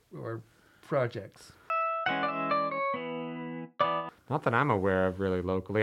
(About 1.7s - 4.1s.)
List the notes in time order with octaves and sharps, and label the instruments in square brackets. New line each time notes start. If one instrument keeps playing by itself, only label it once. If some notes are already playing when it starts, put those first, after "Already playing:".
Already playing: [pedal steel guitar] E5
E3 G#3 C#4 F#5
D5
E5
D5
C#5
E3 B3
E3 B3 D5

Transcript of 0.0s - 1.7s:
or projects?